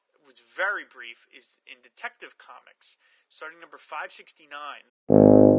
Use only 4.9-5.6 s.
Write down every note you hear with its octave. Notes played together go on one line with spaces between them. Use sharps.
G#1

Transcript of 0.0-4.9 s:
was very brief is in Detective Comics, starting number five sixty nine.